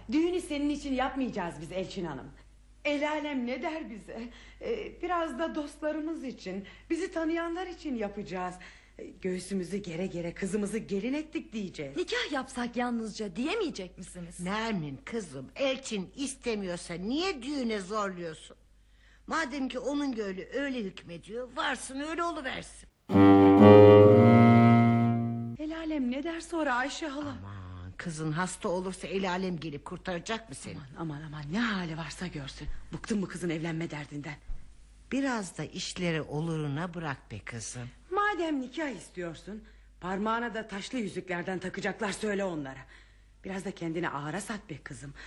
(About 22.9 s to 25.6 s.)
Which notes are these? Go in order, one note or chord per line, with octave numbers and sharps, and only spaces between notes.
G2
G#2
A#2